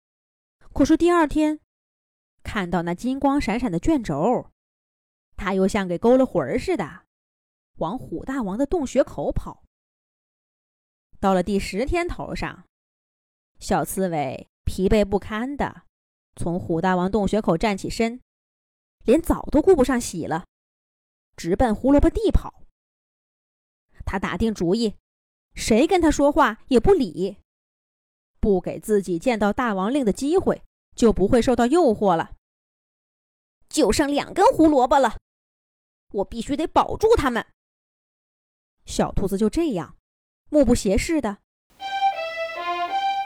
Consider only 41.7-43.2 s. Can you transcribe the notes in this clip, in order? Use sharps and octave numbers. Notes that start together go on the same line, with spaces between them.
G5
E5
F4
G5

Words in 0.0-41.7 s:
可是第二天，看到那金光闪闪的卷轴，他又像给勾了魂儿似的，往虎大王的洞穴口跑。到了第十天头上，小刺猬疲惫不堪的从虎大王洞穴口站起身，连澡都顾不上洗了，直奔胡萝卜地跑。他打定主意，谁跟他说话也不理，不给自己见到大王令的机会，就不会受到诱惑了。就剩两根胡萝卜了，我必须得保住它们。小兔子就这样。目不斜视的